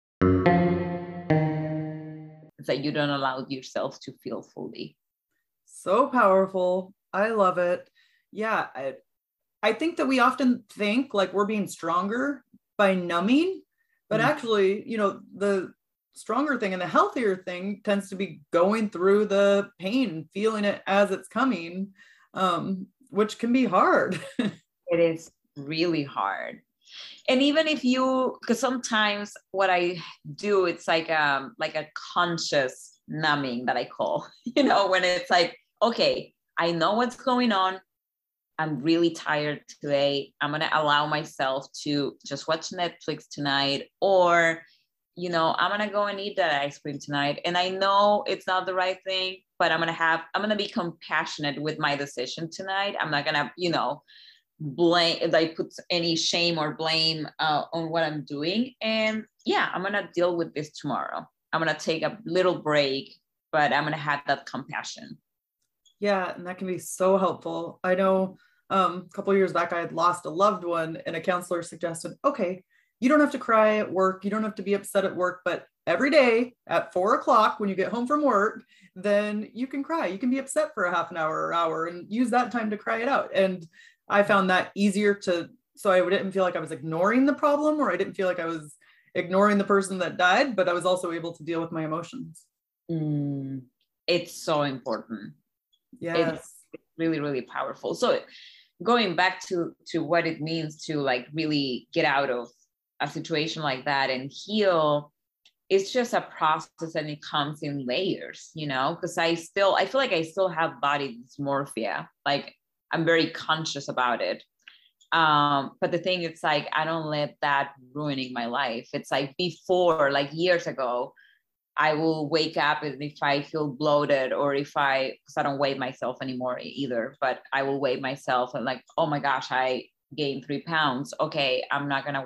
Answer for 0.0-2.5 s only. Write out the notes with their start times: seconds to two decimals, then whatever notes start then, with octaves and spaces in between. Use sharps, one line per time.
0.22 F#2
0.46 F3
1.30 D#3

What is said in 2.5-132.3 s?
It's like you don't allow yourself to feel fully. So powerful. I love it. Yeah I, I think that we often think like we're being stronger by numbing but mm actually you know the stronger thing and the healthier thing tends to be going through the pain feeling it as it's coming um, which can be hard. It is really hard and even if you because sometimes what i do it's like um like a conscious numbing that i call you know when it's like okay I know what's going on. I'm really tired today. I'm going to allow myself to just watch Netflix tonight or you know, I'm going to go and eat that ice cream tonight. And I know it's not the right thing, but I'm going to have I'm going to be compassionate with my decision tonight. I'm not going to, you know, blame like put any shame or blame uh, on what I'm doing. And yeah, I'm to deal with this tomorrow. I'm to take a little break, but I'm to have that compassion. Yeah, and that can be so helpful. I know um, a couple years back I had lost a loved one, and a counselor suggested, okay, you don't have to cry at work, you don't have to be upset at work, but every day at four o'clock when you get home from work, then you can cry. You can be upset for a half an hour or hour and use that time to cry it out. And I found that easier to, so I didn't feel like I was ignoring the problem or I didn't feel like I was ignoring the person that died, but I was also able to deal with my emotions. Mm, it's so important. Yes. It's really, really powerful. So going back to to what it means to like really get out of a situation like that and heal it's just a process and it comes in layers you know because i still i feel like i still have body dysmorphia like i'm very conscious about it. Um but the thing it's like i don't let that ruining my life. It's like before like years ago i will wake up and if i feel bloated or if i because i don't weigh myself anymore either but i will weigh myself and like oh my gosh i gained three pounds. Okay i'm not gonna